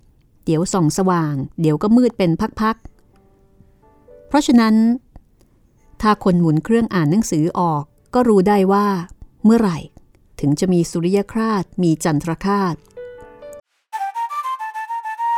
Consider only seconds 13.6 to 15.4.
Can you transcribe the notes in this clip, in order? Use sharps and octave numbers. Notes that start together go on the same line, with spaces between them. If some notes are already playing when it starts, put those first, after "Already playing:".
A5
G5
A#5
D6
C6
A5
A5
A#5
A5
A#5